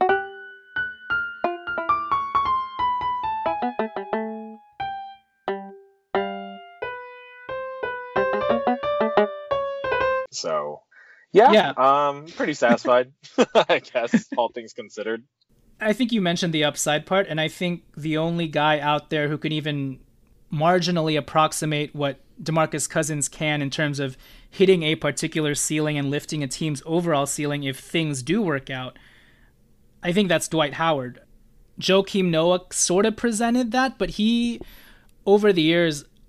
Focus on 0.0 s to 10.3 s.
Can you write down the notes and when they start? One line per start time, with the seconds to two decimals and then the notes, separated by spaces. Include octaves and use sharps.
0.01 F#4
0.09 G4 F#6
0.76 F#6
1.10 F6
1.44 F4
1.67 F6
1.78 E4
1.89 D6
2.12 C#6
2.35 C#6
2.45 C6
2.79 B5
3.01 B5
3.23 A5
3.46 E4 G#5
3.62 B3
3.79 A3
3.96 G3
4.13 A3
4.80 G5
5.48 G3
6.15 G3 F5
6.82 B4
7.49 C5
7.83 B4
8.16 G3 C5
8.33 G#3
8.41 D5
8.49 A#3 C#5
8.67 B3
8.83 D5
9.00 A3
9.17 G#3
9.51 C#5
9.84 C5
9.92 B4
10.00 C5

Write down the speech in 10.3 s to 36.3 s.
So yeah, yeah. um, pretty satisfied, I guess, all things considered. I think you mentioned the upside part, and I think the only guy out there who can even marginally approximate what DeMarcus Cousins can in terms of hitting a particular ceiling and lifting a team's overall ceiling if things do work out, I think that's Dwight Howard. Joakim Noah sort of presented that, but he, over the years,